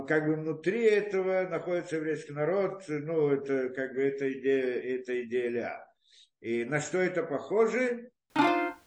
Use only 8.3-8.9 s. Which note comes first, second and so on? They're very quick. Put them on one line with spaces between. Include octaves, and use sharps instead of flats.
D#4 D4 F4 F5 C5